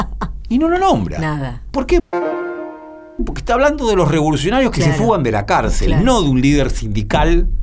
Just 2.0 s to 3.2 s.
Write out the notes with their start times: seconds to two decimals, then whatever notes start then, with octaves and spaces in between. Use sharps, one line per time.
2.13 F3 F4
2.22 D#3 D#4
2.31 F4
2.58 D#4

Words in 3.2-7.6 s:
Porque está hablando de los revolucionarios que se fugan de la cárcel, Claro. no de un líder sindical